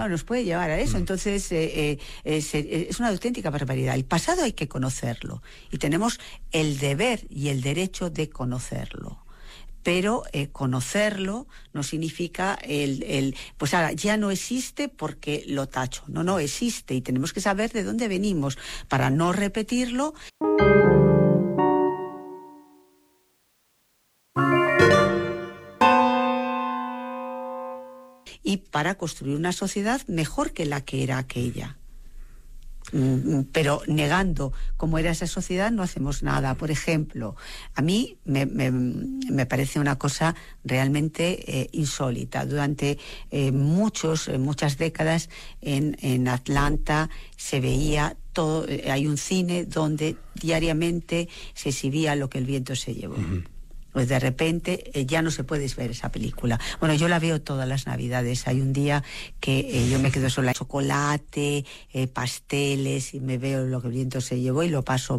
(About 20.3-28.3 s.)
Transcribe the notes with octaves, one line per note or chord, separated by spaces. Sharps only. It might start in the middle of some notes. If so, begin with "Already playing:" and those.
D#4 G#4
C#2 G3 G#4 G6 C7
D3 F3 G3 D4
D4 F#4 A#5
C#3 F4 C6 C#6 E6 F6
D#5 D7 F7
D5 C#6 A#6 D7
G1 F#4 A#4 A5 F#6 A#6
D5 D6
B3 C5 A5